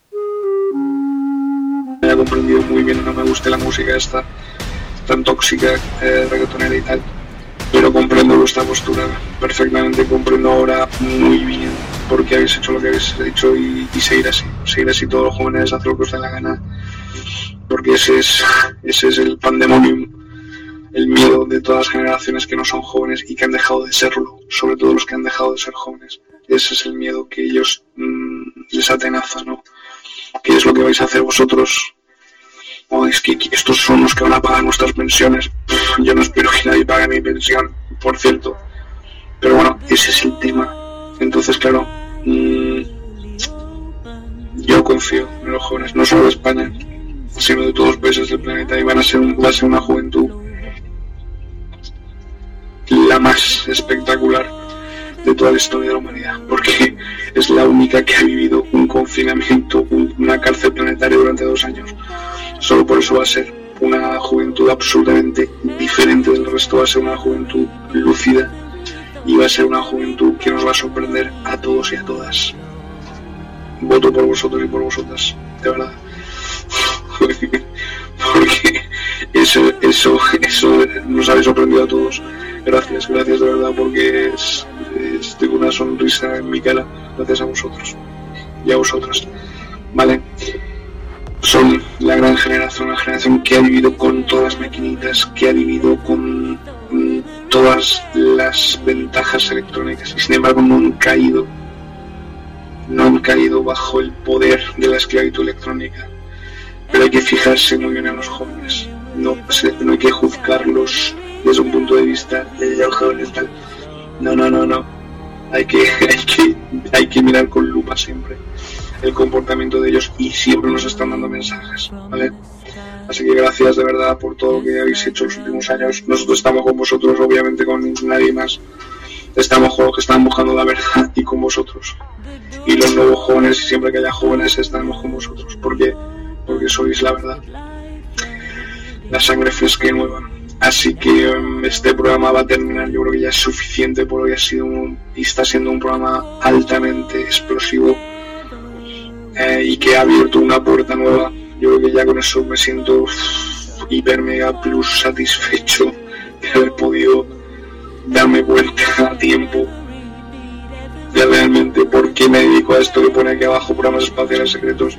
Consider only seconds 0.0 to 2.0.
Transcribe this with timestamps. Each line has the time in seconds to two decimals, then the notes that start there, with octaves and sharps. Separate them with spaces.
0.13 G#4
0.43 G4
0.73 C#4
1.85 C4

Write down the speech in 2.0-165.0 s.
haya comprendido muy bien, no me guste la música esta tan tóxica, eh, y tal. Pero comprendo vuestra postura perfectamente, comprendo ahora muy bien por qué habéis hecho lo que habéis hecho y, y seguir así. Seguir así todos los jóvenes, hacer lo que os dé la gana porque ese es, ese es el pandemonium, el miedo de todas las generaciones que no son jóvenes y que han dejado de serlo, sobre todo los que han dejado de ser jóvenes. Ese es el miedo que ellos mmm, les atenaza, ¿no? ¿Qué es lo que vais a hacer vosotros? O es que estos son los que van a pagar nuestras pensiones. yo no espero que nadie pague mi pensión, por cierto. Pero bueno, ese es el tema. Entonces, claro, mmm, yo confío en los jóvenes, no solo de España, sino de todos los países del planeta y van a ser, va a ser una juventud la más espectacular de toda la historia de la humanidad, porque es la única que ha vivido un confinamiento, una cárcel planetaria durante dos años. Solo por eso va a ser una juventud absolutamente diferente del resto, va a ser una juventud lúcida y va a ser una juventud que nos va a sorprender a todos y a todas. Voto por vosotros y por vosotras, de verdad. porque eso, eso, eso nos habéis sorprendido a todos. Gracias, gracias de verdad, porque es, tengo una sonrisa en mi cara, gracias a vosotros y a vosotras. ¿Vale? Son la gran generación, la generación que ha vivido con todas las maquinitas, que ha vivido con todas las ventajas electrónicas y sin embargo no han caído, no han caído bajo el poder de la esclavitud electrónica pero hay que fijarse muy bien en los jóvenes. No hay que juzgarlos desde un punto de vista de los jóvenes tal. No, no, no, no. Hay que, hay que, hay que mirar con lupa siempre el comportamiento de ellos y siempre nos están dando mensajes, ¿vale? Así que gracias de verdad por todo lo que habéis hecho los últimos años. Nosotros estamos con vosotros, obviamente con nadie más. Estamos con los que están buscando la verdad y con vosotros. Y los nuevos jóvenes, siempre que haya jóvenes, estaremos con vosotros. Porque porque sois la verdad. La sangre fresca y nueva. Así que um, este programa va a terminar, yo creo que ya es suficiente por hoy. Ha sido un, y está siendo un programa altamente explosivo. Eh, y que ha abierto una puerta nueva. Yo creo que ya con eso me siento hiper mega plus satisfecho de haber podido darme vuelta a tiempo. De realmente por qué me dedico a esto que pone aquí abajo programas espaciales secretos